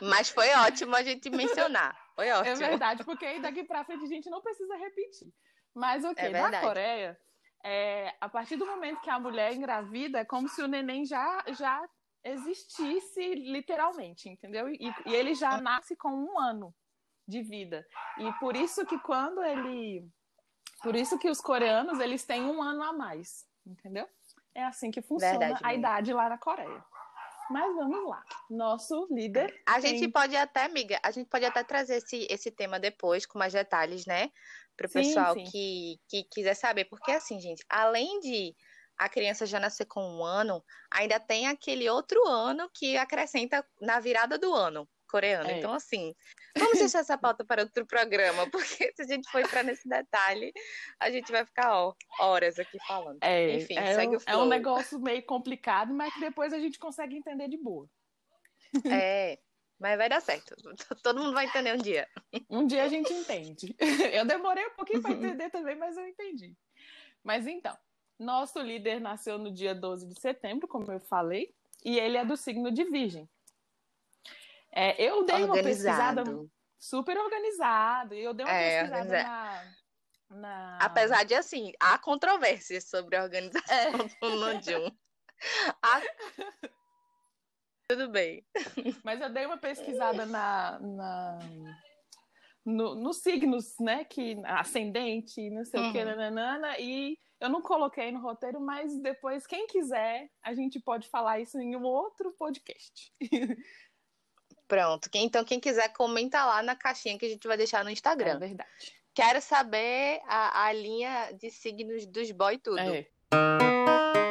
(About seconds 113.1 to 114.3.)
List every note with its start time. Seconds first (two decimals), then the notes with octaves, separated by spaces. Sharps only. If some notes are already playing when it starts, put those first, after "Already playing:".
113.32 D#3
113.60 B3
113.87 D#4
114.14 G#3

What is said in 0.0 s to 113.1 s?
Mas foi ótimo a gente mencionar. Foi ótimo. É verdade, porque daqui pra frente a gente não precisa repetir. Mas ok, é na Coreia, é, a partir do momento que a mulher engravida, é como se o neném já, já existisse literalmente, entendeu? E, e ele já nasce com um ano de vida. E por isso que quando ele. Por isso que os coreanos eles têm um ano a mais, entendeu? É assim que funciona Verdade, a idade lá na Coreia. Mas vamos lá. Nosso líder. A tem... gente pode até, amiga, a gente pode até trazer esse, esse tema depois, com mais detalhes, né? Para o pessoal sim. Que, que quiser saber. Porque, assim, gente, além de a criança já nascer com um ano, ainda tem aquele outro ano que acrescenta na virada do ano coreano. É. Então, assim, vamos deixar essa pauta para outro programa, porque se a gente for entrar nesse detalhe, a gente vai ficar ó, horas aqui falando. É, Enfim, é segue um, o flow. É um negócio meio complicado, mas que depois a gente consegue entender de boa. É, mas vai dar certo. Todo mundo vai entender um dia. Um dia a gente entende. Eu demorei um pouquinho para entender também, mas eu entendi. Mas então, nosso líder nasceu no dia 12 de setembro, como eu falei, e ele é do signo de Virgem. É, eu dei organizado. uma pesquisada super organizado. E eu dei uma é, pesquisada na, na, Apesar de, assim, há controvérsias sobre a organização é. do a... Tudo bem. Mas eu dei uma pesquisada na, na no, nos signos, né? Que ascendente, não sei uhum. o que, nanana, e eu não coloquei no roteiro, mas depois, quem quiser, a gente pode falar isso em um outro podcast. Pronto. Então, quem quiser, comenta lá na caixinha que a gente vai deixar no Instagram. É verdade. Quero saber a, a linha de signos dos boy tudo, é.